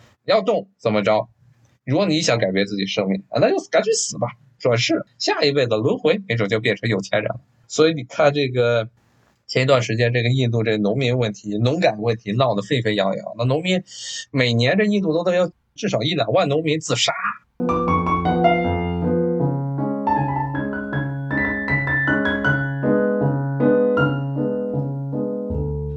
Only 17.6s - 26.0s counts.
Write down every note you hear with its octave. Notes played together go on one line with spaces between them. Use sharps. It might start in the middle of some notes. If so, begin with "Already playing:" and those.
Already playing: F3 B3
D6
F2 C#6
C#6
F3 B3 F#5
F5
F2
F3 B3
C#3
G#3 C#4
A5
C#3 G#5
B5
A5
G#3 C#4 G#6
F#6
C#3 G#6
G#3 C#4 A6
B6
A6
C#3 B6
A6
G#3 C#4 F#6
G#6
C#3 F#6
G#3 B3 D4
C#3
G#3 B3 D4
C#3 F6
G#3 B3 D4
C#3
G#3 B3 D4
D2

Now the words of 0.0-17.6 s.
要动怎么着？如果你想改变自己生命啊，那就赶紧死吧，转世下一辈子轮回，没准就变成有钱人了。所以你看这个前一段时间，这个印度这农民问题、农改问题闹得沸沸扬扬，那农民每年这印度都得要至少一两万农民自杀，